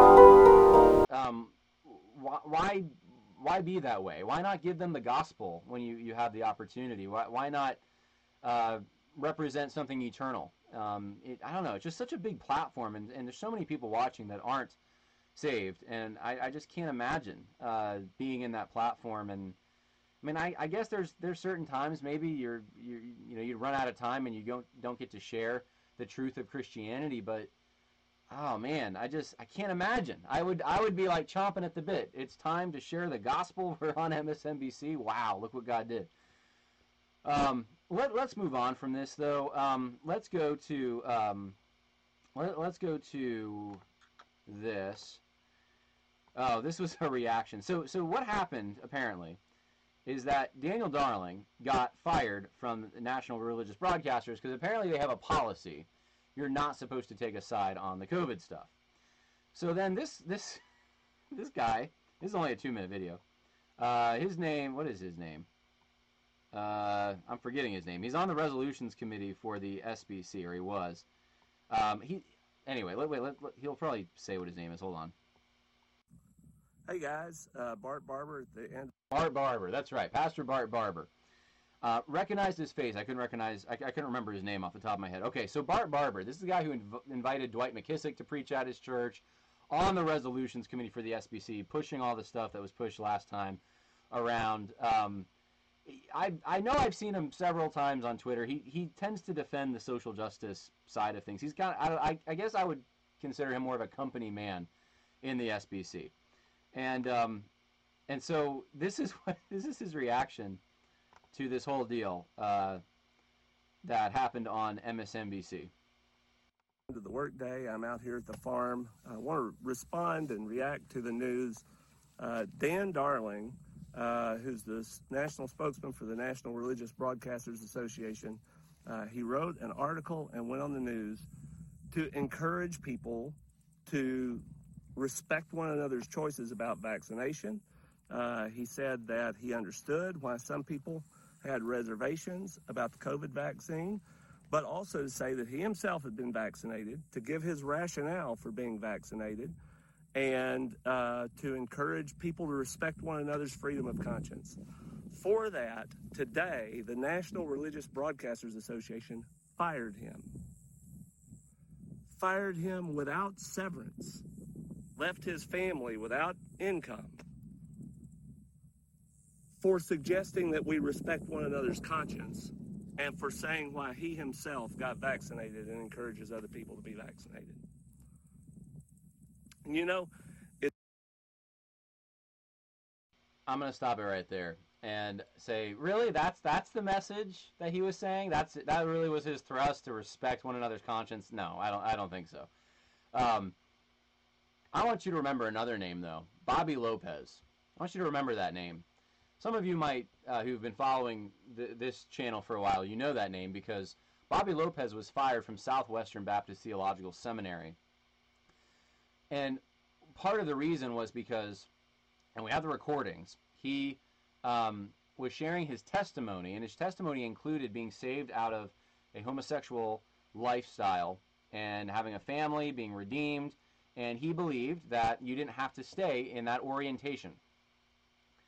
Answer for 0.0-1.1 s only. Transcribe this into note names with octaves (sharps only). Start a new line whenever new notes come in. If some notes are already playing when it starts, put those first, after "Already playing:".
Already playing: G3 B3 D4 F4
B4
A#4
A#3 D#4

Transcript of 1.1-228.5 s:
Um, why why be that way? Why not give them the gospel when you, you have the opportunity? Why why not uh, represent something eternal? Um, it, I don't know. It's just such a big platform, and, and there's so many people watching that aren't saved, and I, I just can't imagine uh, being in that platform. And I mean, I, I guess there's there's certain times maybe you're you you know you run out of time and you don't don't get to share the truth of Christianity, but oh man, I just I can't imagine. I would I would be like chomping at the bit. It's time to share the gospel. We're on MSNBC. Wow, look what God did. Um, let, let's move on from this though. Um, let's go to um, let, let's go to this. Oh, this was a reaction. So, so what happened apparently is that Daniel Darling got fired from the National Religious Broadcasters because apparently they have a policy you're not supposed to take a side on the COVID stuff. So then this this this guy this is only a two minute video. Uh, his name what is his name? Uh, I'm forgetting his name. He's on the resolutions committee for the SBC, or he was. Um, he anyway. Let, wait, let, let, he'll probably say what his name is. Hold on. Hey guys, uh, Bart Barber at the end. Bart Barber, that's right, Pastor Bart Barber. Uh, recognized his face. I couldn't recognize. I, I, couldn't remember his name off the top of my head. Okay, so Bart Barber. This is the guy who inv- invited Dwight McKissic to preach at his church, on the resolutions committee for the SBC, pushing all the stuff that was pushed last time around. Um, I I know I've seen him several times on Twitter. He he tends to defend the social justice side of things. He's got. I I guess I would consider him more of a company man in the SBC and um, and so this is what this is his reaction to this whole deal uh, that happened on MSNBC. To the workday, I'm out here at the farm. I want to respond and react to the news. Uh, Dan Darling uh, who's the national spokesman for the National Religious Broadcasters Association, uh, he wrote an article and went on the news to encourage people to respect one another's choices about vaccination. Uh, he said that he understood why some people had reservations about the COVID vaccine, but also to say that he himself had been vaccinated, to give his rationale for being vaccinated, and uh, to encourage people to respect one another's freedom of conscience. For that, today, the National Religious Broadcasters Association fired him. Fired him without severance, left his family without income for suggesting that we respect one another's conscience and for saying why he himself got vaccinated and encourages other people to be vaccinated. And you know, it- I'm going to stop it right there and say, really, that's that's the message that he was saying. That's that really was his thrust to respect one another's conscience. No, I don't. I don't think so. Um, I want you to remember another name though, Bobby Lopez. I want you to remember that name. Some of you might, uh, who've been following th- this channel for a while, you know that name because Bobby Lopez was fired from Southwestern Baptist Theological Seminary. And part of the reason was because, and we have the recordings, he um, was sharing his testimony, and his testimony included being saved out of a homosexual lifestyle and having a family, being redeemed, and he believed that you didn't have to stay in that orientation.